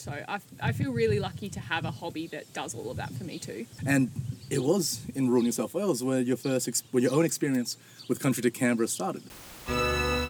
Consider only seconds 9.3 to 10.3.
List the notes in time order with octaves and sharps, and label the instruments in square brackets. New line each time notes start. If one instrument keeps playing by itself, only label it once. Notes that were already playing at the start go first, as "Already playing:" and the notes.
[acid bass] D2 [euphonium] B2 [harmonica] B3 [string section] E6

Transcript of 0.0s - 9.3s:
So I, I feel really lucky to have a hobby that does all of that for me too. And it was in rural New South Wales where your first, ex- where your own experience with Country to Canberra started.